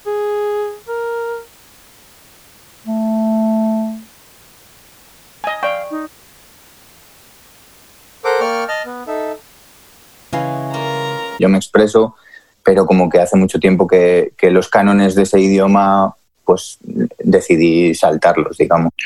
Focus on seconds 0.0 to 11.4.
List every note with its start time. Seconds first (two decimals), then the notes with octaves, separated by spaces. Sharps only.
0.07 G#4
0.88 A#4
2.87 A3
5.44 D#5 G#5
5.63 D5 F5 G5 B5 C#6
5.91 D#4
8.25 A4 A#4 C5 F#5 D6
8.40 A#3 D5 G5 C#6 F6
8.68 D#5 A5 F6
8.86 B3
9.07 D#4 A4 E5
10.33 C#3 E3 G#3 C#4 E4 F5 G#5
10.73 A#3 F4 A#4 A#5